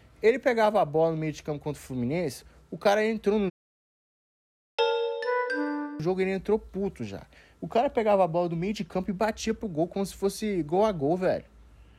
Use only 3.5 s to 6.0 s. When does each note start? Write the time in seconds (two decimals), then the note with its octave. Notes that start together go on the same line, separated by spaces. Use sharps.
4.79 A#4 C#5 A5
5.22 B4 A6
5.50 D4 G6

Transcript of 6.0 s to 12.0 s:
jogo, ele entrou puto já. O cara pegava a bola do meio de campo e batia pro gol como se fosse gol a gol, velho.